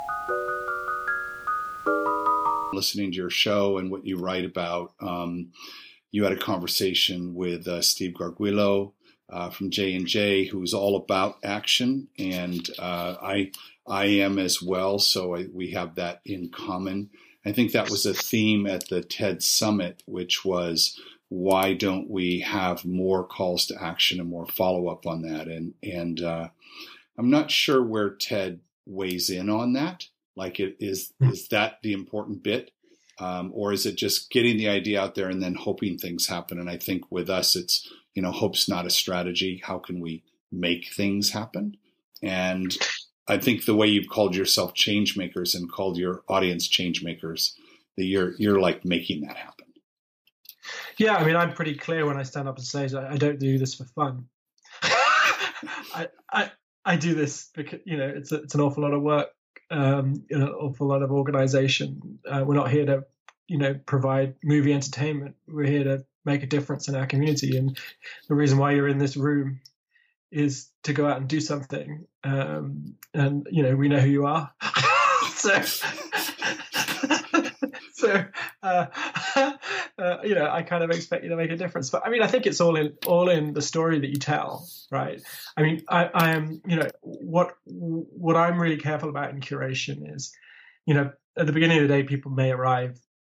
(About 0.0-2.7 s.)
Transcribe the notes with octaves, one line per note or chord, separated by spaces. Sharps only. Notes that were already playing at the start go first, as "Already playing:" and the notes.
Already playing: F5 F#5 G#5
D#6 F#6
F#4 B4 D5 D#6 F#6
D#6 F#6
D6 F6
D#6 F#6
F6 G#6
D#6 F#6
D#4 G#4 B4 D5 D6 F6
B5 D#6
B5 D#6
A#5 D6